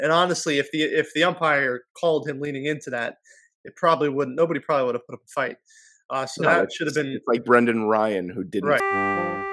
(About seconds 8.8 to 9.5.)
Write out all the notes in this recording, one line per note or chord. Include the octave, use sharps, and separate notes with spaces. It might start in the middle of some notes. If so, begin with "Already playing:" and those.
Already playing: G4
G2
F3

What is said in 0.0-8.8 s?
And honestly, if the if the umpire called him leaning into that, it probably wouldn't. Nobody probably would have put up a fight. Uh, so No, that should have been like Brendan Ryan who didn't Right.